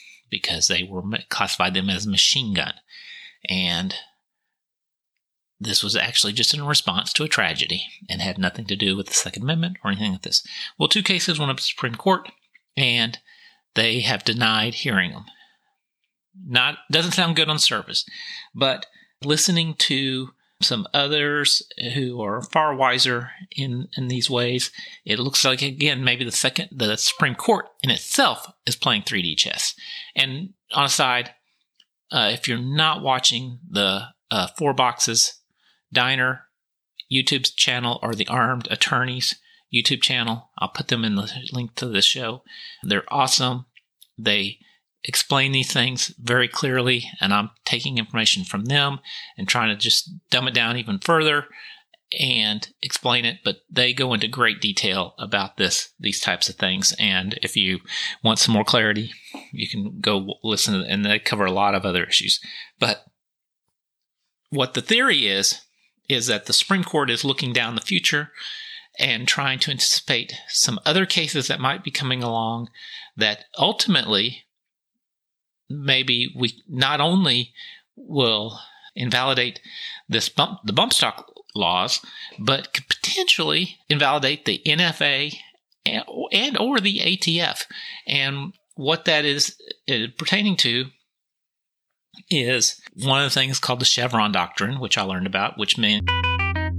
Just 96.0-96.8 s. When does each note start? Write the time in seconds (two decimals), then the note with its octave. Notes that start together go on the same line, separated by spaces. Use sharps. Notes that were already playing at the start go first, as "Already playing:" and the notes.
Already playing: F2
96.08 B4
96.24 B4
96.39 G4
96.56 D#4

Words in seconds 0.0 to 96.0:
because they were classified them as machine gun. And this was actually just in response to a tragedy and had nothing to do with the Second Amendment or anything like this. Well, two cases went up to the Supreme Court, and they have denied hearing them. Not doesn't sound good on the surface, but listening to some others who are far wiser in in these ways, it looks like again maybe the second the Supreme Court in itself is playing 3D chess. And on a side, uh, if you're not watching the uh, Four Boxes Diner YouTube channel or the Armed Attorneys YouTube channel. I'll put them in the link to the show. They're awesome. They explain these things very clearly, and I'm taking information from them and trying to just dumb it down even further and explain it. But they go into great detail about this, these types of things. And if you want some more clarity, you can go listen, and they cover a lot of other issues. But what the theory is, is that the Supreme Court is looking down the future and trying to anticipate some other cases that might be coming along that ultimately maybe we not only will invalidate this bump the bump stock laws, but could potentially invalidate the NFA and, and or the ATF. And what that is uh, pertaining to is one of the things called the Chevron doctrine, which I learned about, which